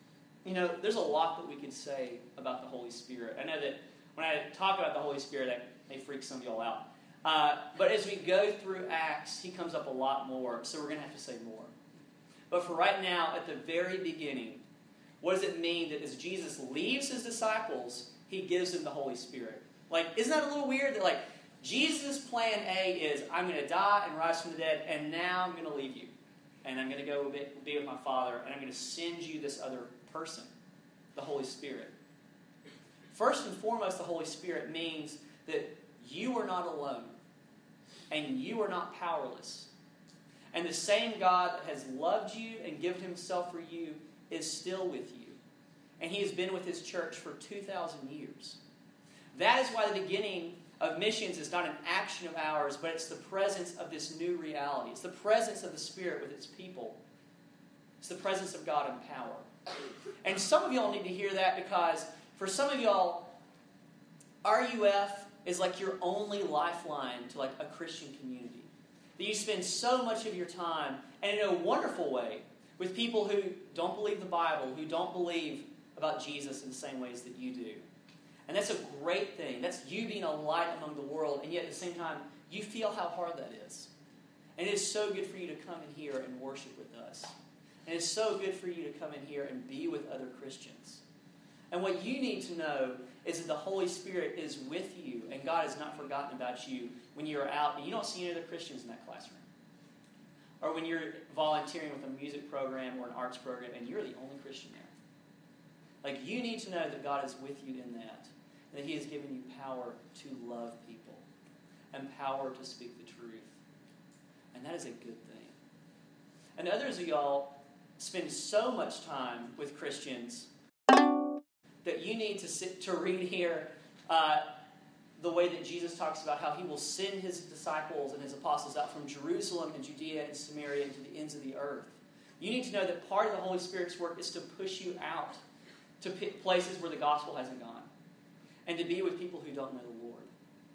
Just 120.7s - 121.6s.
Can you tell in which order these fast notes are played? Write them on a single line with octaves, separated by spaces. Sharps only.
C4 F#4 D4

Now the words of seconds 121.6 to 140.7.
that you need to sit to read here uh, the way that Jesus talks about how he will send his disciples and his apostles out from Jerusalem and Judea and Samaria and to the ends of the earth. You need to know that part of the Holy Spirit's work is to push you out to places where the gospel hasn't gone and to be with people who don't know the Lord.